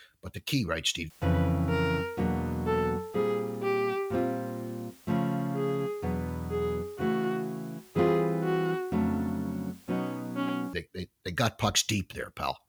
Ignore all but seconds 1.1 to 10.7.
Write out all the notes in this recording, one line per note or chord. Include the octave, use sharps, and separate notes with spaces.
F2 C#3 E3 B4
A#4
E2 B2 F#3 A#3 D4
A4
A#2 G3 C4 G#4
G4
A#2 G3 C4 F4
C#3 F3 A3
G#4
E2 B2 F#3 B3 D4
G#4
C#3 E3 A3 F#4
E3 G3 C4 F4 G#4
F#4
F2 C#3 F#3 A3 D4
B2 F#3 B3 C#4 D#4 F#4
C#4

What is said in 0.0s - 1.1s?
But the key, right, Steve?